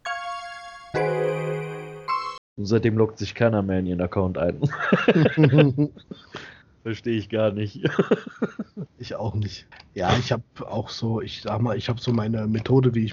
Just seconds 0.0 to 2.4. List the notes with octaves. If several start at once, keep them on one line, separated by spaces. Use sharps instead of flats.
F5 C#6 G#6
D#3 F#4 G#4 B4 C5 D7
C6 C#6 E6